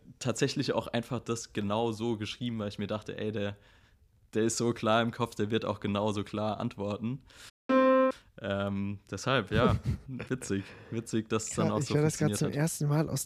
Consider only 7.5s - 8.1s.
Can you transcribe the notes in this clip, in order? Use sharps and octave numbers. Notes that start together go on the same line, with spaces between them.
C4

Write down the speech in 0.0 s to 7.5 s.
tatsächlich auch einfach das genau so geschrieben, weil ich mir dachte, ey, der, der ist so klar im Kopf, der wird auch genauso klar antworten.